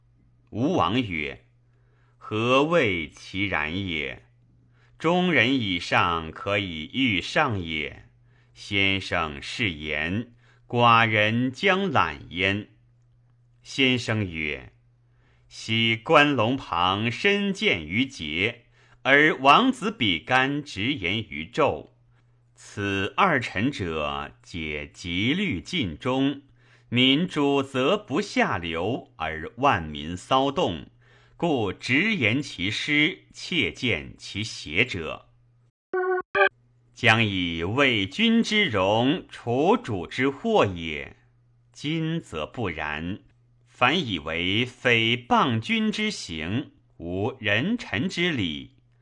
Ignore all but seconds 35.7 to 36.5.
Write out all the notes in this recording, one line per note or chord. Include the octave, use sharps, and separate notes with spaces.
F#4
G4 D5 G5 G#5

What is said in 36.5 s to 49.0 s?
将以为君之荣，除主之祸也。今则不然，反以为诽谤君之行，无人臣之礼。